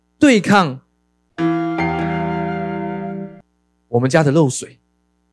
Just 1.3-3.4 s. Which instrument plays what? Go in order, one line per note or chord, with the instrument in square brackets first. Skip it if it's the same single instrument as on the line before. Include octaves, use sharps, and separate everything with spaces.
[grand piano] E3 [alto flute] F5
[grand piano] E2 C7 [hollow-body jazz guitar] G4
[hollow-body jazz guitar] E3 G3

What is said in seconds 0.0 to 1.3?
对抗